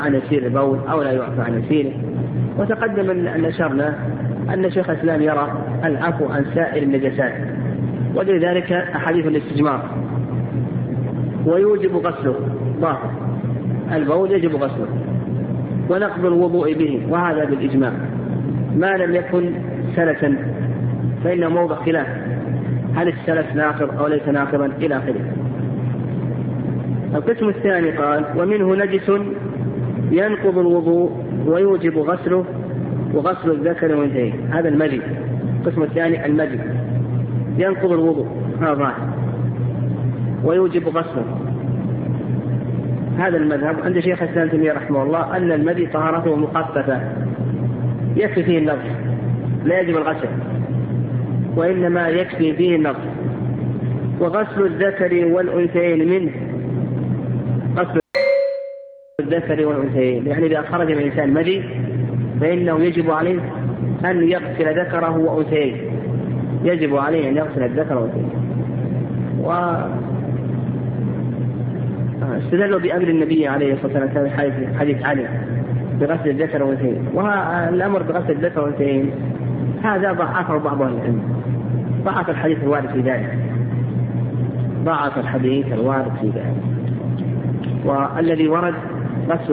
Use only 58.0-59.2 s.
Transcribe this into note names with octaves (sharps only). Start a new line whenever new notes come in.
C5 C#5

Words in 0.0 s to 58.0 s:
عن يسير البول أو لا يعفى عن يسيره؟ وتقدم أن أشرنا أن شيخ الإسلام يرى العفو عن سائر النجاسات ولذلك أحاديث الاستجمار. ويوجب غسله. ظاهر البول يجب غسله. ونقض الوضوء به. وهذا بالإجماع. ما لم يكن سلسا فإنه موضع خلاف هل السلس ناقض أو ليس ناقضا؟ إلى آخره. القسم الثاني قال ومنه نجس ينقض الوضوء ويوجب غسله وغسل الذكر والأنثيين. هذا المجي القسم الثاني المجي ينقض الوضوء. هذا ظاهر. ويوجب غسله. هذا المذهب. عند شيخ الإسلام تيمية رحمه الله أن المدي طهارته مخففة. يكفي فيه النظر. لا يجب الغسل وإنما يكفي فيه النظر. وغسل الذكر والأنثيين منه غسل